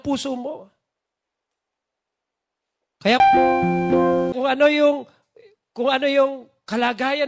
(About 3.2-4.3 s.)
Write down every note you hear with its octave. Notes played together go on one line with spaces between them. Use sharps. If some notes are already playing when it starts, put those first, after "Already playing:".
Already playing: G5
C4 F4 C5
F3
C4 F4 C5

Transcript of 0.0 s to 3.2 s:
puso mo. Kaya